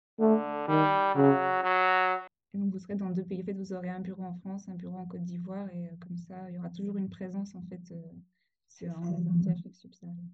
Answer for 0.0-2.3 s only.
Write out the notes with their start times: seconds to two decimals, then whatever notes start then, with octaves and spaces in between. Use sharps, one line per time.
0.20 D3 A3
0.68 D#3 G3
1.15 C#3 F#3
1.63 F#3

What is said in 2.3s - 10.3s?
Et donc, vous serez dans deux pays. En fait, vous aurez un bureau en France, un bureau en Côte d'Ivoire, et comme ça, il y aura toujours une présence, en fait, sur.